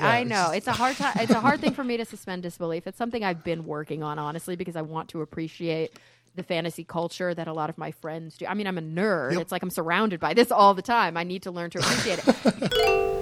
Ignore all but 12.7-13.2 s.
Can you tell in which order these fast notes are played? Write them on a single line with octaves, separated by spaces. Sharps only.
B4 A4 F5 G5 G4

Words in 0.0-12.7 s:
yeah, I know it's- it's a hard time. It's a hard thing for me to suspend disbelief. It's something I've been working on, honestly, because I want to appreciate the fantasy culture that a lot of my friends do. I mean, I'm a nerd. Yep. It's like I'm surrounded by this all the time. I need to learn to appreciate it.